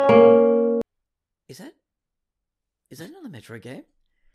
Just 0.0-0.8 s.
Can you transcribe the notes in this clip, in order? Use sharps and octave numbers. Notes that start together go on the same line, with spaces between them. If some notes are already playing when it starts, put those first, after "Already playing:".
Already playing: C#4
A#3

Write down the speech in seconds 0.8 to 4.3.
is that, is that another Metroid game?